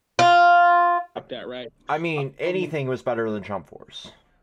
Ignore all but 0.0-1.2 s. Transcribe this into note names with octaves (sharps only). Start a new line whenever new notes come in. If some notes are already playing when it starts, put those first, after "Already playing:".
F4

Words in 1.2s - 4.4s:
like that, right? I mean, anything was better than Jump Force.